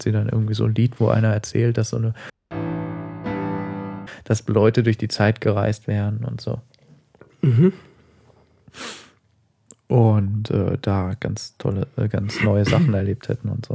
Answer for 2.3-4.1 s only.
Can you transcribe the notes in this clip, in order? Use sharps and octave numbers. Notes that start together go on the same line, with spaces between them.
A1 G2 E3
A1 G2 G3 B3